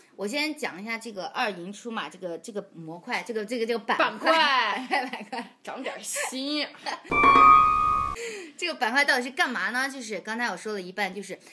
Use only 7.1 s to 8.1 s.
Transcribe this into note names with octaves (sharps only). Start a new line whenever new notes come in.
D6
C#6
D#6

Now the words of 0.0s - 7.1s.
我先讲一下这个二营出马这个这个模块，这个这个这个板块板块 板块。长点心。